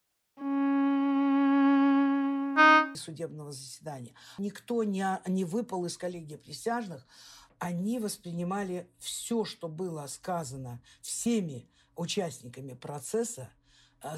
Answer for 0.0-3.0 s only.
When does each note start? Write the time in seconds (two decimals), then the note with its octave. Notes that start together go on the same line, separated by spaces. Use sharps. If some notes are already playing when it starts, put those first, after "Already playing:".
0.43 C#4
2.57 D#4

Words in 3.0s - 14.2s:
судебного заседания. Никто не, не выпал из коллегии присяжных. Они воспринимали все, что было сказано всеми участниками процесса, э,